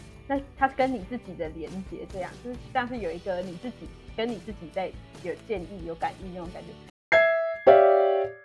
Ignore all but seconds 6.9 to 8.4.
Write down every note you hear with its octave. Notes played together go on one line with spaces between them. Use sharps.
E5 G#6 C7
G4 C#5 D5 E5 F5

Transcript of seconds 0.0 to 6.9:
那他是跟你自己的连接，这样就是像是有一个你自己跟你自己在有建议、有感应那种感觉，